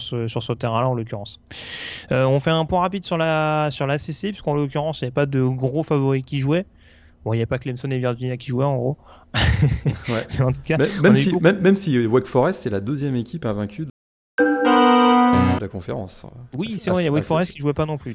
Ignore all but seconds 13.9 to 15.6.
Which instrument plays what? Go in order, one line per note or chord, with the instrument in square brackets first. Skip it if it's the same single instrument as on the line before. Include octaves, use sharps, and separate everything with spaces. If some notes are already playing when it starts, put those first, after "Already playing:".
[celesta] D4 B4 G6
[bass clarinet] B3 [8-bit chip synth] A#4 C5 F#6
[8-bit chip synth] F#2 B2